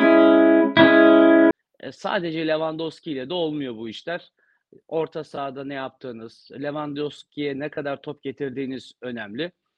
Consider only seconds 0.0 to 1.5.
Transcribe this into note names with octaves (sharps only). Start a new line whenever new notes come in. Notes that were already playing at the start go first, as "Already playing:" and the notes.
Already playing: G#3 C#4 E4
G#3 C#4 E4